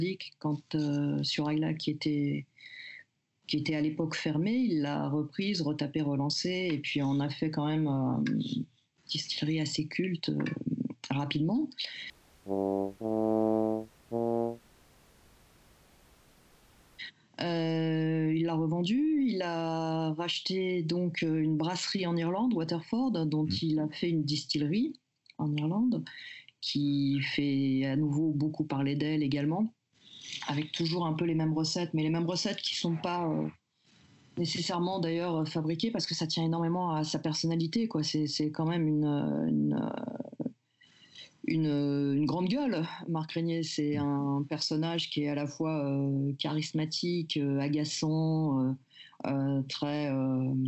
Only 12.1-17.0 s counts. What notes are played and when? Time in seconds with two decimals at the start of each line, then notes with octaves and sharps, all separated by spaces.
12.47 G2
13.01 A2
14.12 A#2